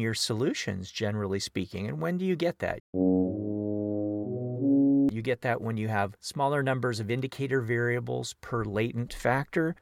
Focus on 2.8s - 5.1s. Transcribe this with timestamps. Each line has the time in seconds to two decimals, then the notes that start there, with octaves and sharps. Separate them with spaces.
2.94 F#2
3.26 G#2
4.25 B2
4.59 C#3